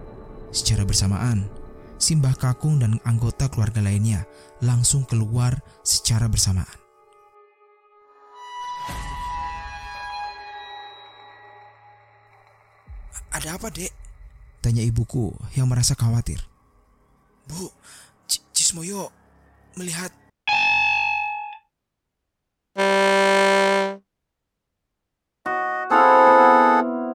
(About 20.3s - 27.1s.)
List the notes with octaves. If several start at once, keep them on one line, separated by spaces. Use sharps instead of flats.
G#5 A5
G3
F#4 D#5
C4 E4 G#4 A4 F5 F#5
B3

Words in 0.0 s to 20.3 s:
Secara bersamaan, Simbah Kakung dan anggota keluarga lainnya langsung keluar secara bersamaan. Ada apa, Dek? Tanya ibuku yang merasa khawatir. Bu, C Cismoyo melihat